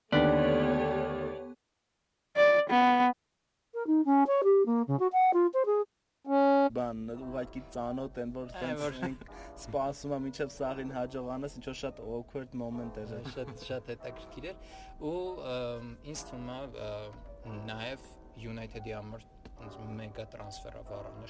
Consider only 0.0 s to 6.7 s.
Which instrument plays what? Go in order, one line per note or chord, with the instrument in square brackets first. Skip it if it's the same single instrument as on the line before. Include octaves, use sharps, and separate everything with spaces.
[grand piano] D#2 D3 [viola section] A3 G4 C#5 [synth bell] B3 [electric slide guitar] D5
[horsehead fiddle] D5
B3
[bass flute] A#4
D#4
C#4
C#5
G4
A#3
C#3
F#4
F#5
F4
C5
G#4
[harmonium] C#4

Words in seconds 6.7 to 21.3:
բան, ուղակի ծանոթ են, որ սենց սպասում է միջև սաղին հաջողան անես ինչ որ շատ awkward moment էր շատ շատ հետաքրքիր էր ու ինձ թվում է նաև United-ի համար ոնց մեգա տրանսֆերա վարանը